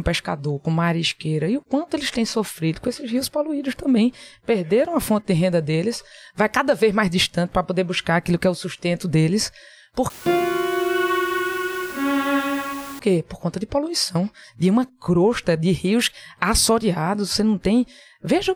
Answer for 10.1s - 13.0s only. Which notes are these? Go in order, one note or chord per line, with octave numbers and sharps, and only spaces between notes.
F4 F#4
C#4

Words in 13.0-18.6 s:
quê? Por conta de poluição, de uma crosta de rios assoreados. Você não tem. Veja o